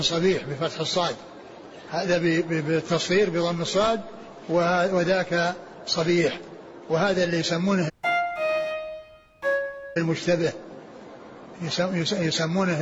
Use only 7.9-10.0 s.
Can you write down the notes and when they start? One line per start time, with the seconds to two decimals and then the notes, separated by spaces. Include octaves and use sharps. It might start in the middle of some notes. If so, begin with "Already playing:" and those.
8.04 F5
8.38 D#5
9.43 C#5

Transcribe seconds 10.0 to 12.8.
المشتبه. يسمونه